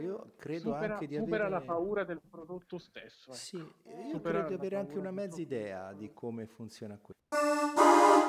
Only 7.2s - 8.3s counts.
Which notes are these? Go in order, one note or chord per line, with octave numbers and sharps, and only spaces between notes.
D4 E7
D4 D#4 F4 G4 G#4 B5